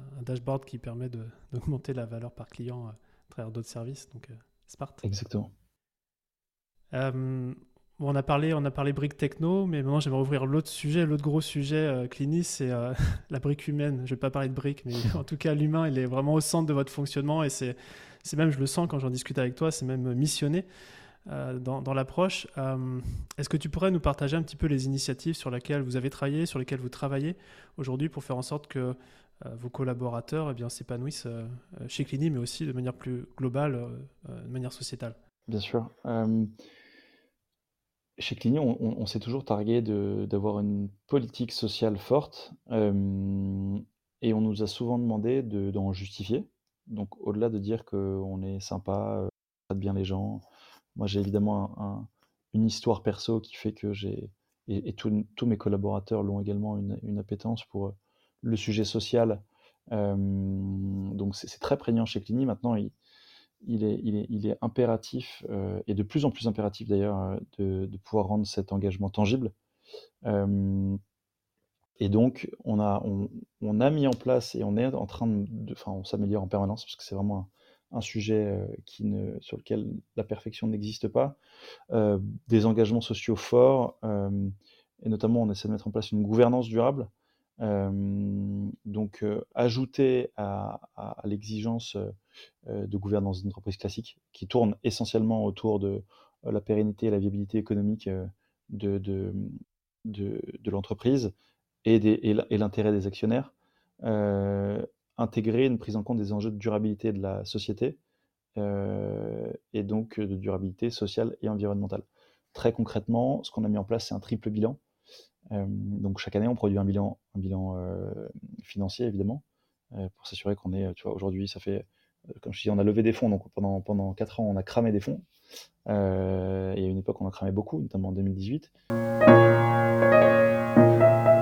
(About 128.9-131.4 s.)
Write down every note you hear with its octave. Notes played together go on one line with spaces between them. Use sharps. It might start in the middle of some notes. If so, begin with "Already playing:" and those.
Already playing: A#2 C#5
D#5
A#2 C#5
C#5
D#5
C#5
A#2 D#5
E5
E5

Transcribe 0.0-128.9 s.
dashboard qui permet d'augmenter la valeur par client euh, à travers d'autres services. Donc, euh, Smart. Exactement on a parlé, on a parlé briques techno, mais maintenant j'aimerais ouvrir l'autre sujet, l'autre gros sujet euh, Clinis, c'est euh, la brique humaine. Je vais pas parler de briques, mais en tout cas l'humain, il est vraiment au centre de votre fonctionnement et c'est, c'est même, je le sens quand j'en discute avec toi, c'est même missionné euh, dans, l'approche. est-ce que tu pourrais nous partager un petit peu les initiatives sur lesquelles vous avez travaillé, sur lesquelles vous travaillez aujourd'hui pour faire en sorte que vos collaborateurs eh bien, s'épanouissent chez Clini, mais aussi de manière plus globale, de manière sociétale? Bien sûr chez Clini, on, s'est toujours targué d'avoir une politique sociale forte euh, et on nous a souvent demandé d'en justifier. Donc, au-delà de dire qu'on est sympa, euh, traite bien les gens, moi j'ai évidemment une histoire perso qui fait que j'ai, et, tous mes collaborateurs l'ont également, une, appétence pour euh, le sujet social. donc, c'est très prégnant chez Clini. Maintenant, il, est, impératif, euh, et de plus en plus impératif d'ailleurs, euh, de, pouvoir rendre cet engagement tangible. Euh, et donc, on a, on, a mis en place et on est en train de, enfin, on s'améliore en permanence parce que c'est vraiment un, sujet euh, qui ne, sur lequel la perfection n'existe pas. Euh, des engagements sociaux forts, euh, et notamment, on essaie de mettre en place une gouvernance durable. Donc, ajouter à, l'exigence de gouvernance d'entreprise classique, qui tourne essentiellement autour de la pérennité et la viabilité économique de, de, de, l'entreprise et, et l'intérêt des actionnaires, intégrer une prise en compte des enjeux de durabilité de la société euh, et donc de durabilité sociale et environnementale. Très concrètement, ce qu'on a mis en place, c'est un triple bilan. Euh, donc chaque année, on produit un bilan, un bilan euh, financier évidemment, euh, pour s'assurer qu'on est, tu vois, aujourd'hui, ça fait, comme je dis, on a levé des fonds, donc pendant pendant quatre ans, on a cramé des fonds. Euh, et à une époque, on a cramé beaucoup, notamment en 2018,